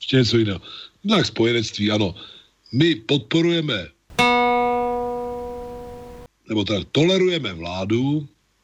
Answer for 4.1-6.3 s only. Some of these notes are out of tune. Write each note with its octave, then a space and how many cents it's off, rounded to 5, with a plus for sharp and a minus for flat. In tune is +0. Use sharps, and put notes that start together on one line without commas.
B3 -25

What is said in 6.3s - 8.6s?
nebo tak tolerujeme vládu,